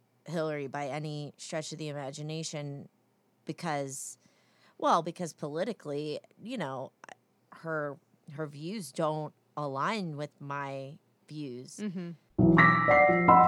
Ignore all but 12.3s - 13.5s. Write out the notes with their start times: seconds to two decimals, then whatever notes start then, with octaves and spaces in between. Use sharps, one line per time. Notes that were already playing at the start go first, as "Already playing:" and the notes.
12.38 B1 E3
12.57 D6 E6 A#6 B6
12.88 D5 F#5 C7
13.08 F3
13.28 D#5 F#5 B5 C6 E6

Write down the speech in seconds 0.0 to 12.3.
hillary by any stretch of the imagination because well because politically you know her her views don't align with my views Mm-hmm.